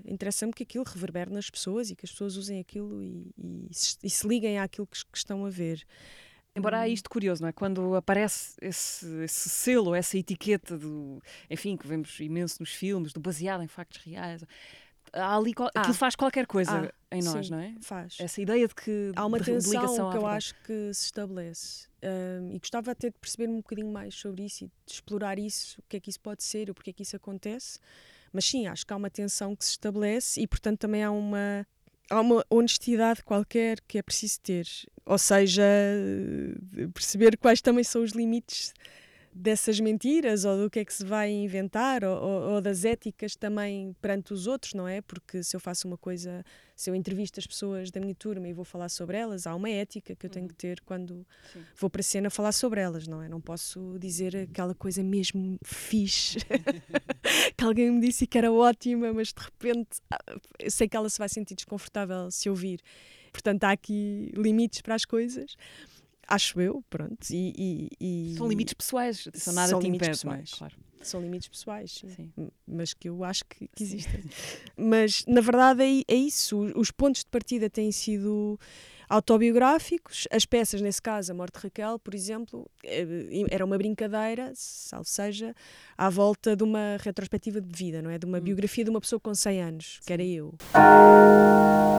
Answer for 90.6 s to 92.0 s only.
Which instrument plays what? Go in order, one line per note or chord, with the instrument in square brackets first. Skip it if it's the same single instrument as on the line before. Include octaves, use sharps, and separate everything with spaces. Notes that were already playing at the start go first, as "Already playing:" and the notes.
[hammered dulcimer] G#2 D#3 F4 F#4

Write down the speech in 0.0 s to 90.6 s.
Interessa-me que aquilo reverbere nas pessoas e que as pessoas usem aquilo e, e, se, e se, liguem àquilo que, que, estão a ver. Embora há hum. isto curioso, não é? Quando aparece esse, esse selo, essa etiqueta do, enfim, que vemos imenso nos filmes, do baseado em factos reais, há ali, ah, aquilo faz qualquer coisa ah, em nós, sim, não é? Faz. Essa ideia de que há uma de, tensão que eu acho que se estabelece um, e gostava até de perceber um bocadinho mais sobre isso e de explorar isso, o que é que isso pode ser, o porquê é que isso acontece. Mas sim, acho que há uma tensão que se estabelece e, portanto, também há uma há uma honestidade qualquer que é preciso ter. Ou seja, perceber quais também são os limites dessas mentiras ou do que é que se vai inventar ou, ou, das éticas também perante os outros, não é? Porque se eu faço uma coisa, se eu entrevisto as pessoas da minha turma e vou falar sobre elas, há uma ética que eu tenho que ter quando Sim. vou para a cena falar sobre elas, não é? Não posso dizer aquela coisa mesmo fixe que alguém me disse que era ótima, mas de repente ah, eu sei que ela se vai sentir desconfortável se ouvir. Portanto, há aqui limites para as coisas. Acho eu, pronto. E, e, e são limites pessoais, são nada são te limites impede, pessoais. É? Claro. São limites pessoais, sim. sim. Mas que eu acho que, que existem. Mas, na verdade, é, é isso. Os pontos de partida têm sido autobiográficos. As peças, nesse caso, A Morte de Raquel, por exemplo, eh, era uma brincadeira, ou seja, à volta de uma retrospectiva de vida, não é? De uma hum. biografia de uma pessoa com 100 anos, que era eu.